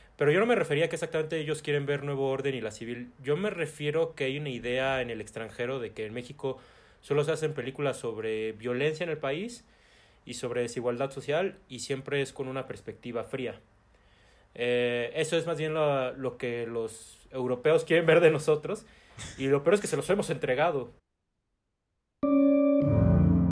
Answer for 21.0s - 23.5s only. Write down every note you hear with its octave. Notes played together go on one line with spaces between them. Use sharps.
C#4 D5
C2 F2 A2 D3